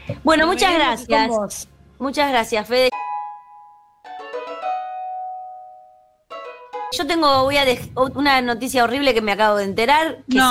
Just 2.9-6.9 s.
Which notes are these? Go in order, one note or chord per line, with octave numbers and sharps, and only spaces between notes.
G#5 B5
F#5 A5
A4 C#5
B4 D#5
C#5 E5
D#5 F#5
C#5 E5
B4 D#5
G#4 B4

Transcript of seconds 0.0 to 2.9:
Bueno, muchas Con gracias. Muchas gracias, Fede.